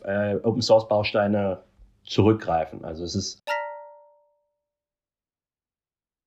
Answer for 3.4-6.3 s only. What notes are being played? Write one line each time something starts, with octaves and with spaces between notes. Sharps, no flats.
D5 A5 A#5 F6 A#6 B6